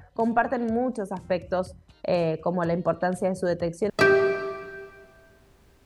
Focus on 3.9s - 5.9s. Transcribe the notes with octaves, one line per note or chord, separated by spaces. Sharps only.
G4 E5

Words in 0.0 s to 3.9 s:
comparten muchos aspectos eh, como la importancia de su detección